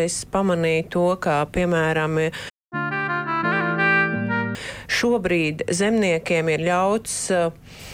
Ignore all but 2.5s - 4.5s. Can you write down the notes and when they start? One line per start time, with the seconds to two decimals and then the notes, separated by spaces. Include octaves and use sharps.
2.73 D3 A3 D4 F4
2.91 G4
3.08 F4
3.26 E4
3.43 E3 A3 E4 F4 A4 D5
3.52 G4
3.61 F4
3.78 G4
4.13 A2 G3 A#3
4.30 A#4